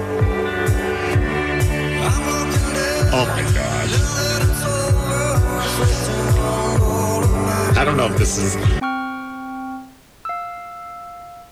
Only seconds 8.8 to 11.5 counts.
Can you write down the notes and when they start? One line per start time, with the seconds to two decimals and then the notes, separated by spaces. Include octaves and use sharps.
8.81 C4 G5 C#6 F6
10.25 F5 E6